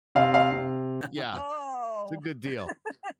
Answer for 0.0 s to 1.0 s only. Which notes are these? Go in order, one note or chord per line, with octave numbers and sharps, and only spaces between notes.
C3 F5
F5
C3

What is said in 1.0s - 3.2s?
Yeah, Oh, it's a good deal.